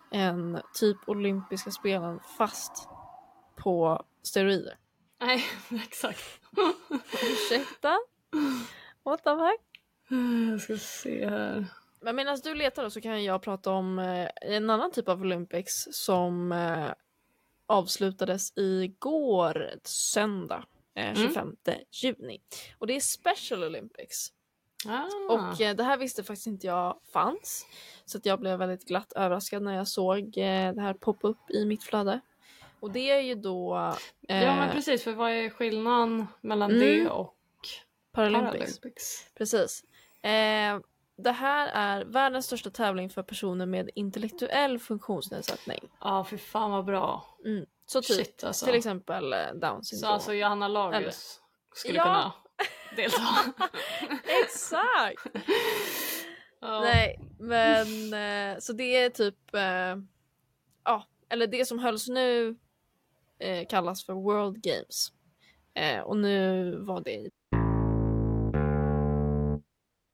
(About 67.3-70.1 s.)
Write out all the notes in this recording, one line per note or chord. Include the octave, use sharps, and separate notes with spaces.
A1
D2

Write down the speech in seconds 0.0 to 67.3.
en typ olympiska spelen fast på steroider. Nej, exakt. Ursäkta? What the fuck? Jag ska se här. Men medan du letar då så kan jag prata om eh, en annan typ av Olympics som eh, avslutades igår, söndag, eh, 25 juni. Och det är Special Olympics. Ah, Och det här visste faktiskt inte jag fanns. Så att jag blev väldigt glatt överraskad när jag såg det här poppa upp i mitt flöde. Och det är ju då eh, ja, men precis. För vad är skillnaden mellan Mm. det och Paralympics. Paralympics? Precis. Eh, det här är världens största tävling för personer med intellektuell funktionsnedsättning. Ja, för fan vad bra. Mm. Så typ Shit alltså. till exempel eh, down Så syndrom. alltså Johanna Lagus Eller- skulle Ja. kunna delta? Exakt! ja. Nej, men eh, så det är typ, ja, eller det som hölls nu kallas för World Games. Och nu var det i